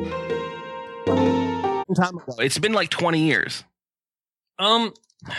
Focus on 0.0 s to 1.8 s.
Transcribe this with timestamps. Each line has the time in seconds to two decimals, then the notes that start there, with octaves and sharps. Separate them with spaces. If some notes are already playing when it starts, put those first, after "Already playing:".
Already playing: E2 E3 G3 A#4
0.11 C5
0.30 A#4
1.06 G2 F3 A3 C4 A#4
1.17 A4
1.26 A#4
1.64 G4